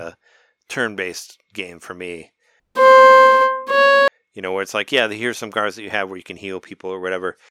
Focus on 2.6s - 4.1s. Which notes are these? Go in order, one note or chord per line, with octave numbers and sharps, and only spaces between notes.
C5
C#5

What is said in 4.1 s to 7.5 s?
You know, where it's like, yeah, here's some cards that you have where you can heal people or whatever.